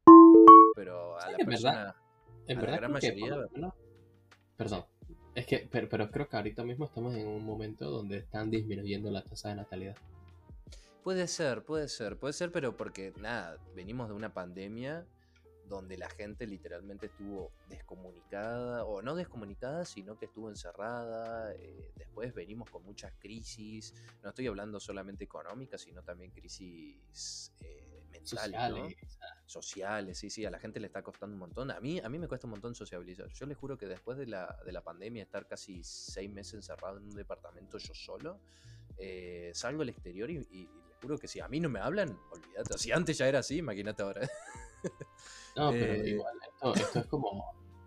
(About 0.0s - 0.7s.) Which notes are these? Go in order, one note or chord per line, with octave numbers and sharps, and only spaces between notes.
E4 C6
A4
C#6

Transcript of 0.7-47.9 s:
Pero a la en persona... verdad. En A la verdad, gran mayoría- menos- Perdón. Es que, pero, pero creo que ahorita mismo estamos en un momento donde están disminuyendo la tasa de natalidad. Puede ser, puede ser, puede ser, pero porque nada, venimos de una pandemia donde la gente literalmente estuvo descomunicada, o no descomunicada, sino que estuvo encerrada. eh, después venimos con muchas crisis, no estoy hablando solamente económicas, sino también crisis eh, mentales, ¿no? Sociales. sociales, sí, sí, a la gente le está costando un montón. A mí, a mí me cuesta un montón sociabilizar. Yo les juro que después de la, de la pandemia, estar casi seis meses encerrado en un departamento yo solo, eh, salgo al exterior y, juro que si a mí no me hablan, olvídate. Si antes ya era así, imagínate ahora. No, pero Eh, igual, esto, esto es como.